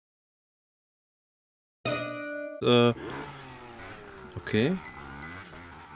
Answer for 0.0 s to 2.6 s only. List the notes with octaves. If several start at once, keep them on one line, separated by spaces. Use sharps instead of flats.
D4 D#5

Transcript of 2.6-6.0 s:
äh, okay.